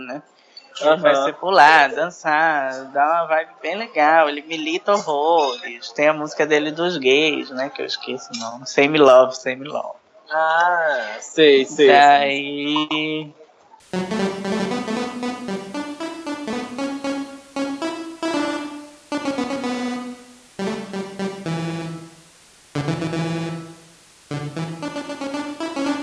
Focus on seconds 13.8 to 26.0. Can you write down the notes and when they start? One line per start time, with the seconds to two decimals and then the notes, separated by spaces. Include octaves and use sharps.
13.93 F#3
14.11 A3
14.19 G3
14.45 G3
14.52 A3
14.59 G3
14.71 B3
14.88 A3
14.97 B3
15.23 B3
15.48 G3
15.74 D4
16.00 E4
16.26 D4
16.47 A3
16.53 B3
16.78 C#4
17.04 C#4
17.56 C#4
17.82 E4
18.23 E4
18.34 D4
19.12 D4
19.25 C#4
19.38 B3
19.50 C#4
19.64 B3
20.59 G3
20.67 A3
20.93 G3
21.19 G3
21.46 E3
22.75 D3
22.88 E3
23.01 E3
23.13 E3
24.31 D3
24.56 E3
24.82 D4
24.95 D4
25.09 D4
25.21 C#4
25.34 D4
25.60 E4
25.76 C#4
25.86 D4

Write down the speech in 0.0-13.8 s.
né? Ele vai Aham. ser pular, dançar, dá uma vibe bem legal. Ele milita horrores. Tem a música dele dos gays, né? Que eu esqueço o nome. Same Love, Same Love. Ah, sei, sei. Daí